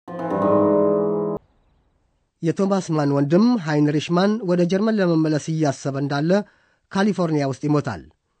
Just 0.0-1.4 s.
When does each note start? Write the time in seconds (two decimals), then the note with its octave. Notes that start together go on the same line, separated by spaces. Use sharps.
0.08 F3
0.19 E3
0.30 G2
0.42 G#2